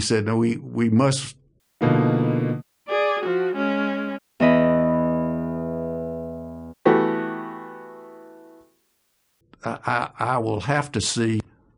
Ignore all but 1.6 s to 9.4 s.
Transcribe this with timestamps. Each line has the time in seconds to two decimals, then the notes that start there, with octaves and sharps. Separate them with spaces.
1.81 B2 D3 F3 A#3 B3 D#4
2.88 G#4 D5
3.23 F3 F#4
3.56 G#3 C#4
4.40 E2 E3 D#5 B5
6.85 E3 A3 B3 F#4 G4